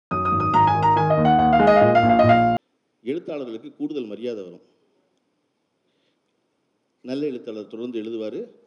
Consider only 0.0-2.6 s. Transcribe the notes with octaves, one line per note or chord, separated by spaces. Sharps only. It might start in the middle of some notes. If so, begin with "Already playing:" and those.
F#2 D#6
D#6
G#1
D#6
G#1 A#5
G#5
D#3
A#5
D#3 G#5
D#5
D#2
F#5
D#2 F#5
F5
G#3
D#5
F5
A#2 D#5
F5
A#1
F5
D#5
A#1
F5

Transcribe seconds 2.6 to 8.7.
எழுத்தாளர்களுக்கு கூடுதல் மரியாதை வரும். நல்ல எழுத்தாளர் தொடர்ந்து எழுதுவார்.